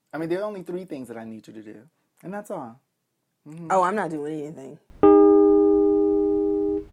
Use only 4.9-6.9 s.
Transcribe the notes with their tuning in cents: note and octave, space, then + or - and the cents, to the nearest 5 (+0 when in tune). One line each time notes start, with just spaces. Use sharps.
D#4 +0 G#4 -45